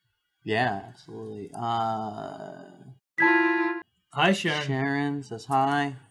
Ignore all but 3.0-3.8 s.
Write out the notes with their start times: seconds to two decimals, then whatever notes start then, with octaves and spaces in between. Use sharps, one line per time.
3.18 E4 F4 A5 G#6 B6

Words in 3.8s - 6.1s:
Hi, Sharon. Sharon says hi.